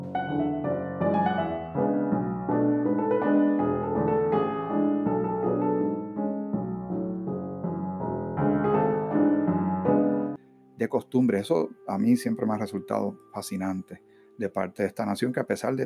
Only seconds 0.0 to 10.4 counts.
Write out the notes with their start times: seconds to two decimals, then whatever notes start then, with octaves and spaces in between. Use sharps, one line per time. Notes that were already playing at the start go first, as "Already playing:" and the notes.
Already playing: F#1
0.15 F#5
0.27 E2 D3
0.39 E5
0.64 F#1 D5
1.01 F#2 E3 G#3 D5
1.14 G#5
1.26 F#5
1.38 E2 E5
1.75 C#3 G#3 B3 D4
2.12 B1
2.48 B2 A3 D4
2.85 G#2 B4
2.98 A4
3.11 B4
3.22 G#3 B3 D4
3.59 E1 G#4
3.83 A4
3.95 E2 D3 A3 D4
4.08 A4
4.32 A1 G#4
4.69 A2 G#3 D4
5.06 B1 A4
5.24 A4
5.43 B2 F#3 B3 D4 G#4
5.62 A4
5.80 G#2
6.16 G#3 C#4
6.53 B1
6.90 A2 F#3
7.27 F#1 G#4
7.64 F#2 E3
8.00 E1
8.37 D2 C#3 G#3
8.64 G#4
8.74 G#1 A4
9.11 G#2 E3 G#3 D4
9.48 F#2
9.85 C#3 G#3 B3 D4